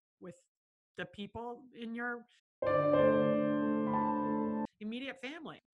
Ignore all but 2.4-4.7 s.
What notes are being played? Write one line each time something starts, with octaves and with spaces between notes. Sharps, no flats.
C5
D3 D5
D3
C5
A3 D5
D3
D3
D4
A3
D3
B5
D4 A5
D3
A3
D4